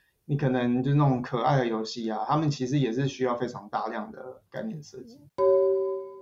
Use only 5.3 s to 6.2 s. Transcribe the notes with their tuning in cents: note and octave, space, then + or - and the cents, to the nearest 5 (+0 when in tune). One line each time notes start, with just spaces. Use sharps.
G4 -25 C#5 +0 B5 +30